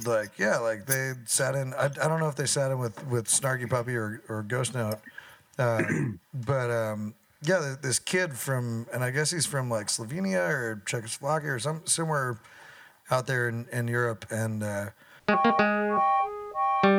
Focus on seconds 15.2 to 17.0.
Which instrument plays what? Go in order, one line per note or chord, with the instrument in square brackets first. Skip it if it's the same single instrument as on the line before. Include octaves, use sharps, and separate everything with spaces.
[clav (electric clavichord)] G#3 [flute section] D#5 G5 C#6
[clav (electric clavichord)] A#3
[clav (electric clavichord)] G#3 [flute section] G#4
[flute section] D#5 G5 C#6
G#4
D#5 G5 C#6
[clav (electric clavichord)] G3